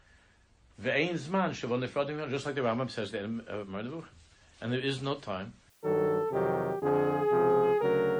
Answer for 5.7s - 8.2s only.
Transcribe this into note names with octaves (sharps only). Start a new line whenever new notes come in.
G2 D#3 F#3 A4
F2 C3 D#3 F#3 G4
F2 D3 F3 G#4
C#2 C3 F3
D2 C#3 F#3 A#4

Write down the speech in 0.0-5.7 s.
Just like the Rambam says in uh, And there is no time